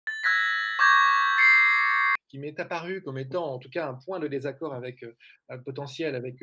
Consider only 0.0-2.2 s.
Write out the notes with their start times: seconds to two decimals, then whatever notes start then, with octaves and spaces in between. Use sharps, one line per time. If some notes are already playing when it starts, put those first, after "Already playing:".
0.07 A6
0.23 E6 F#6 G#6 A#6 B6
0.79 C#6 D6 G6 G#6 A#6
1.37 A6 C7 C#7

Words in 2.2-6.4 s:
qui m'est apparu comme étant en tout cas un point de désaccord avec euh, potentiel avec